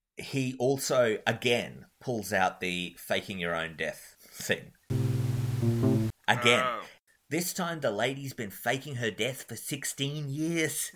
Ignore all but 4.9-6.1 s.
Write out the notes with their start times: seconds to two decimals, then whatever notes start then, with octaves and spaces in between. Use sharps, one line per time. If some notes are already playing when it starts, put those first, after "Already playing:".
Already playing: A2 C3
5.62 A#2
5.83 A2 C3